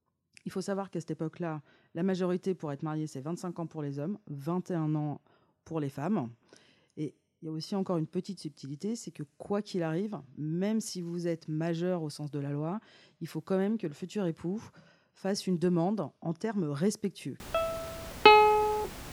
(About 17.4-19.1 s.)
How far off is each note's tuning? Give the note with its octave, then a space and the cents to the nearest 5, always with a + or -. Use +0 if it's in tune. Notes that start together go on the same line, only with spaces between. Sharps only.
E5 -5
G#4 +35